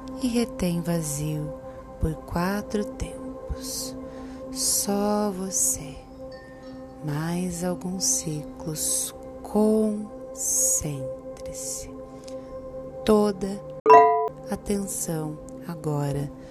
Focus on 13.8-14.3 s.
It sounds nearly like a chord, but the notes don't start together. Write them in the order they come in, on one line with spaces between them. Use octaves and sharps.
A4 B5 F5 F#5